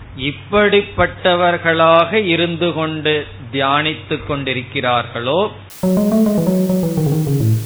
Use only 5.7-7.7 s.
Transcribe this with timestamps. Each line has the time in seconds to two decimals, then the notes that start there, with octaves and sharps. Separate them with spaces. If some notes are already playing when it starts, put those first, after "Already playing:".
5.83 F#3
5.97 G#3
6.12 A3
6.26 G#3
6.38 E3
6.47 F#3
6.69 F#3
6.83 E3
6.97 D#3
7.06 C#3
7.12 D#3
7.27 C#3
7.40 A2